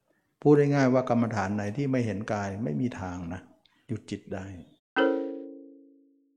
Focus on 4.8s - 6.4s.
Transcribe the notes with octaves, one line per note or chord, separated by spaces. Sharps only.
C#4 E4 A4 A#4 C5 C#5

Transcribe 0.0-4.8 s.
พูดง่ายๆว่ากรรมฐานไหนที่ไม่เห็นกายไม่มีทางนะหยุดจิตได้